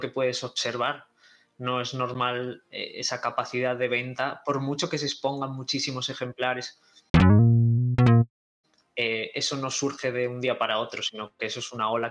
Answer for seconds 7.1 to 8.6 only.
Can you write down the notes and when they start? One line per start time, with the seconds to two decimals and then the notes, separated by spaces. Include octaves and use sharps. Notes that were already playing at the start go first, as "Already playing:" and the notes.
7.14 E2
7.20 F#2
7.30 G#2
7.39 A#2
7.78 B2
7.98 B2
8.06 A#2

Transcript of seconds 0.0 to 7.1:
que puedes observar. No es normal eh, esa capacidad de venta, por mucho que se expongan muchísimos ejemplares.